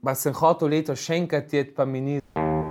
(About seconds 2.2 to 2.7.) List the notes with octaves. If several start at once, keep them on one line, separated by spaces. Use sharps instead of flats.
D#2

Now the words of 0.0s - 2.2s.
pa sem hotel letos še enkrat jet, pa mi ni